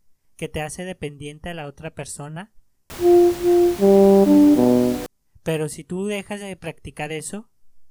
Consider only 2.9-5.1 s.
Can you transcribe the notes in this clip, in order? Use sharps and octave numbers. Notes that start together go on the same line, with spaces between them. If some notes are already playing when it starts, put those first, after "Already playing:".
F4
F4
G3
D4
B2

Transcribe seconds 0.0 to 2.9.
que te hace dependiente a la otra persona,